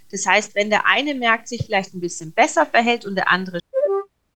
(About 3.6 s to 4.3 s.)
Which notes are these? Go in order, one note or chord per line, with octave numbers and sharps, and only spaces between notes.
C5
D5
G4